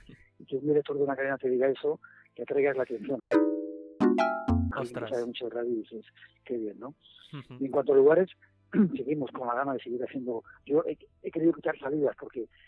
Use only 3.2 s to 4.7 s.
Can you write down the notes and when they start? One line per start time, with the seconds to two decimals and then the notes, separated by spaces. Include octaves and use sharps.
3.31 D#4 E4 G#4 B4 D5
4.01 G#3 B3 D4 F4 F#4
4.18 E5 G5 G#5 E6 F6
4.48 F2 A#3 C4